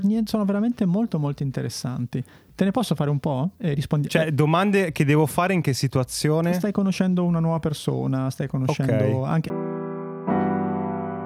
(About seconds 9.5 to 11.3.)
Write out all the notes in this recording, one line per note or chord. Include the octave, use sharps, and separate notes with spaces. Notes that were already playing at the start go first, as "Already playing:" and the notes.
Already playing: E3 G3 B3
G2 E3 G3 B3 F#4